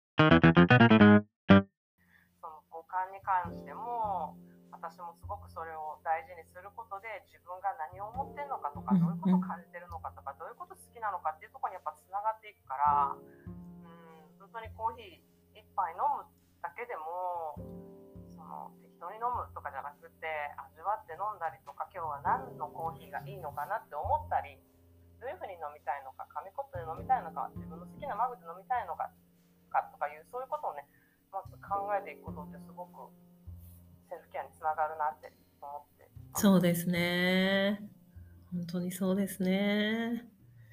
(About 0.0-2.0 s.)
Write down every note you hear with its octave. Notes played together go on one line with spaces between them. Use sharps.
D#3
E2 E3
E2 E3
F2 F3
B2 B3
A#2 A#3
A2 A3
G#2 G#3
G2 G3